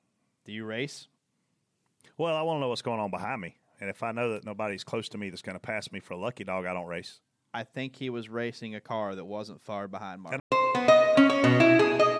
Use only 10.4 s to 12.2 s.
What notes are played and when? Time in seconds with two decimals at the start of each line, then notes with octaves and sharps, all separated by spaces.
10.52 C5
10.75 B3
10.88 D#5
11.17 C#4
11.30 C#5
11.44 B2
11.60 E4
11.79 G#4
11.99 D#5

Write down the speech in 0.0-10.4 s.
Do you race? Well, I want to know what's going on behind me. And if I know that nobody's close to me that's going to pass me for a lucky dog, I don't race. I think he was racing a car that wasn't far behind Martin.